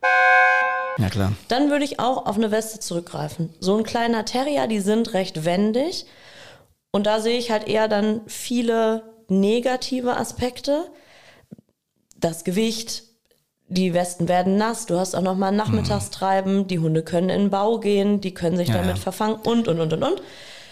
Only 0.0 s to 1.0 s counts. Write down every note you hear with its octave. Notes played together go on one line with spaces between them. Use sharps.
C5 F#5 G#5